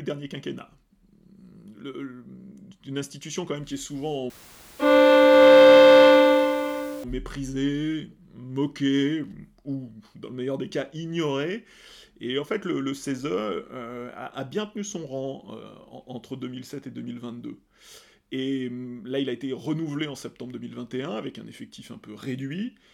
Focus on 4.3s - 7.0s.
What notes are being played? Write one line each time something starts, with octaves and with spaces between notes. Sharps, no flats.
D4 C5